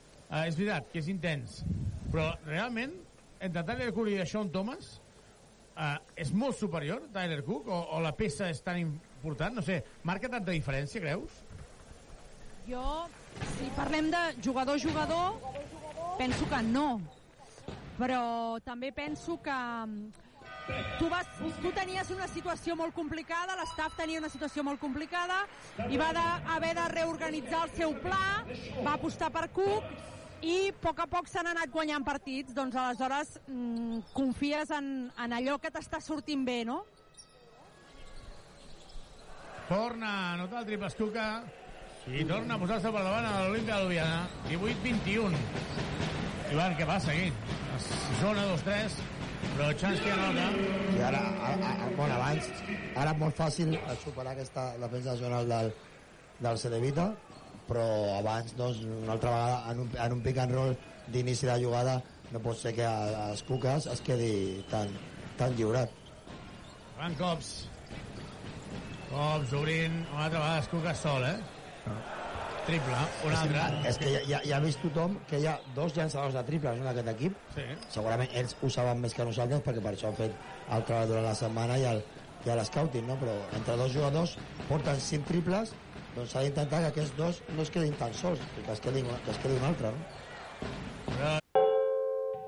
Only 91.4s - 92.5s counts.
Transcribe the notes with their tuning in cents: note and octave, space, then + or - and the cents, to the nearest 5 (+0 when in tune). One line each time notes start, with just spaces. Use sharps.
A4 +0 C5 +20 G5 -40